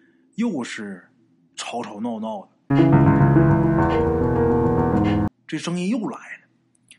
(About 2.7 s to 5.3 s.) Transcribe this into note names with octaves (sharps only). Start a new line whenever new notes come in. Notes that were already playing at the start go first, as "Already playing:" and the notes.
Already playing: C#3
E3
C#2
C#2
C#2
E3
C#2
E3
E2
A#3
E2
B2
A#3
B2
E2
E2
G#2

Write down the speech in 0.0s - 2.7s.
又是吵吵闹闹的，